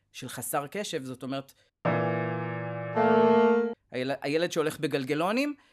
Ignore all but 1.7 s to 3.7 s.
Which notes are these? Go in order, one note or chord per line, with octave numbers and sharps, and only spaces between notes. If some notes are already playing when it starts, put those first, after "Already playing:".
A#2 E3
A3 A#3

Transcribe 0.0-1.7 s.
של חסר קשב, זאת אומרת,